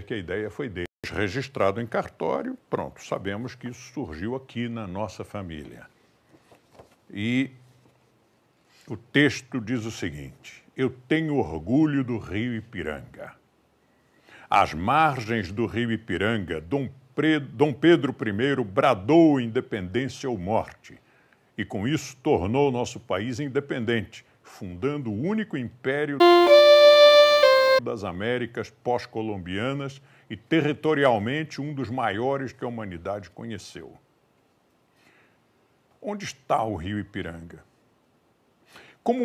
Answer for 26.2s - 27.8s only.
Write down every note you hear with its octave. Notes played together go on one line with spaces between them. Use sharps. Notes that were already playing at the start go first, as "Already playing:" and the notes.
Already playing: F4
D5
C5